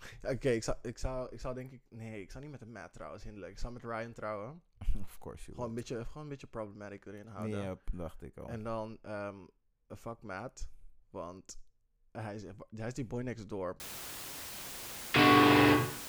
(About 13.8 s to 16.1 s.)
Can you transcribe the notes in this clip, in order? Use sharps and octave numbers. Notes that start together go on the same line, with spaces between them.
B2 D3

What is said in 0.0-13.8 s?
Oké, ik, zou, ik, zou, ik zou denk ik... Nee, ik zou niet met een Matt trouwen, is hinderlijk. Ik zou met Ryan trouwen. Of course you Gewoon een beetje, gewoon een beetje problematic erin houden. Nee, yep, dacht ik al. En dan ehm fuck Matt. Want hij is, hij is die boy next door, maar